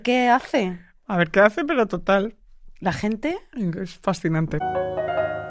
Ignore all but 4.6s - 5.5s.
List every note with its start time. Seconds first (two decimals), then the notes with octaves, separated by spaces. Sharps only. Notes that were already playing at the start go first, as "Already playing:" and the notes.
Already playing: D#2 D#3 F#3 F#5
4.75 C#5
4.97 D#5
5.08 F5
5.17 D#5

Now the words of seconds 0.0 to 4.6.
qué hace. A ver qué hace, pero total. La gente. Es fascinante.